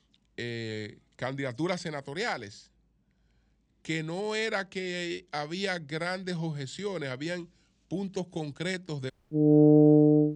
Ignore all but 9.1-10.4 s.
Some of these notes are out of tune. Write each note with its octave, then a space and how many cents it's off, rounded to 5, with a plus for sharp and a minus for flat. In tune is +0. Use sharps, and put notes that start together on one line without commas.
D3 +40